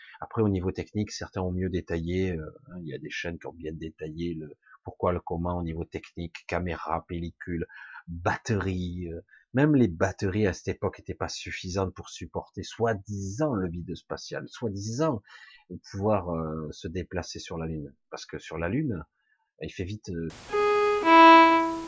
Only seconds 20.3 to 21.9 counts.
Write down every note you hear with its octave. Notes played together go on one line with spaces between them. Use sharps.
G#4
E4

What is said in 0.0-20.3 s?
Après, au niveau technique, certains ont mieux détaillé. Euh, hein, il y a des chaînes qui ont bien détaillé le pourquoi, le comment au niveau technique, caméra, pellicule, batterie. Euh, même les batteries à cette époque n'étaient pas suffisantes pour supporter soi-disant le vide spatial, soi-disant pouvoir euh, se déplacer sur la Lune. Parce que sur la Lune, il fait vite